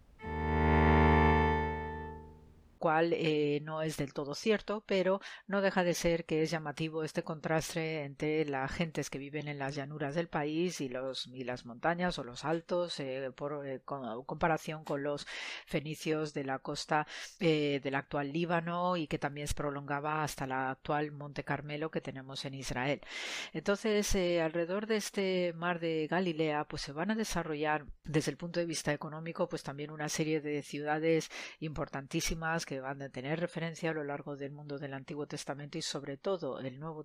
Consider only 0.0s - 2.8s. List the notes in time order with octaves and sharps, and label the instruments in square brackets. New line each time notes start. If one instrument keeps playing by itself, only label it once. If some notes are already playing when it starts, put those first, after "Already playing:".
[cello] D#2 A4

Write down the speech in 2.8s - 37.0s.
cual no es del todo cierto, pero no deja de ser que es llamativo este contraste entre la gente que viven en las llanuras del país y, los, y las montañas o los altos eh, por eh, comparación con los fenicios de la costa eh, del actual Líbano y que también se prolongaba hasta la actual Monte Carmelo que tenemos en Israel. Entonces, alrededor de este mar de Galilea, pues se van a desarrollar desde el punto de vista económico, pues también una serie de ciudades importantísimas que van a tener referencia a lo largo del mundo del Antiguo Testamento y sobre todo el Nuevo